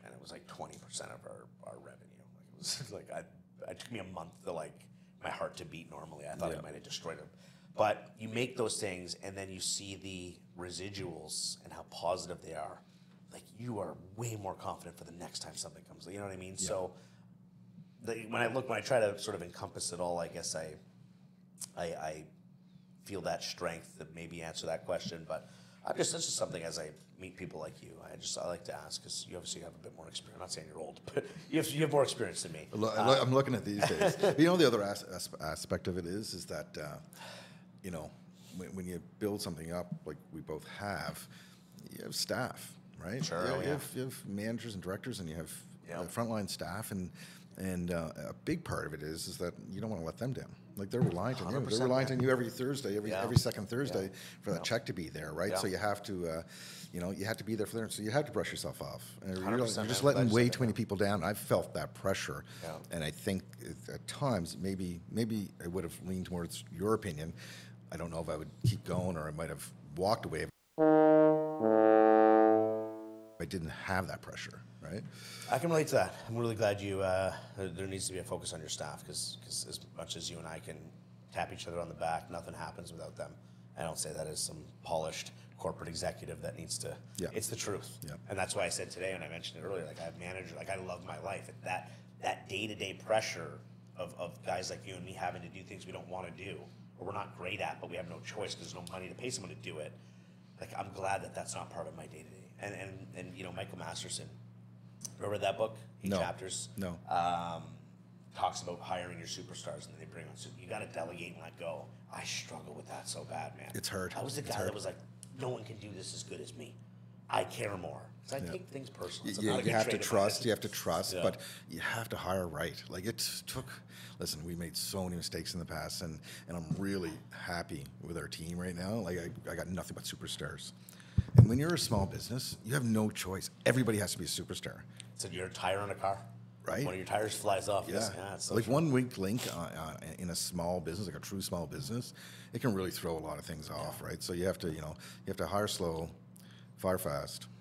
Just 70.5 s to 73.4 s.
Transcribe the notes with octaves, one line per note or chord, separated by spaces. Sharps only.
D#3
A2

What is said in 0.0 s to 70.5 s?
man. It was like 20 percent of our, our revenue. Like it was like I it took me a month to like my heart to beat normally. I thought I Yeah. might have destroyed them. But you make those things and then you see the residuals and how positive they are. Like you are way more confident for the next time something comes. You know what I mean? So the, when I look, when I try to sort of encompass it all, I guess I, I, I feel that strength to maybe answer that question. But I'm just, that's just something as I meet people like you, I just, I like to ask because you obviously have a bit more experience. I'm not saying you're old, but you have, you have more experience than me. I'm looking at these days. You know, the other as- aspect of it is, is that, uh, you know, when, when you build something up like we both have, you have staff, right? Sure, You, oh, you yeah. have, you have managers and directors, and you have Yeah. the frontline staff, and and uh, a big part of it is is that you don't want to let them down. Like they're reliant on you. They're reliant on you every Thursday, every Yeah. every second Thursday Yeah. for that Yeah. check to be there, right? So you have to, uh, you know, you have to be there for them. So you have to brush yourself off. And you're, you're just letting way too many people down. I've felt that pressure, and I think at times maybe maybe I would have leaned towards your opinion. I don't know if I would keep going or I might have walked away if